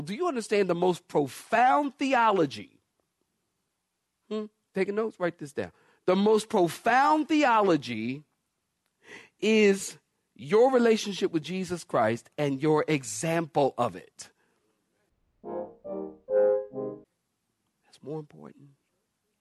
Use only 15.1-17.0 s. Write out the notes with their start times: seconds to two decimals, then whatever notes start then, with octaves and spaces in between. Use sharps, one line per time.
15.42 G#2 F3 A#3
15.85 D#2 D#3 G3 A#4 D5
16.28 D#2 D#3 G#3 G#4 C5
16.71 C3 D#3 G#3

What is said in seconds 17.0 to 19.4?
That's more important.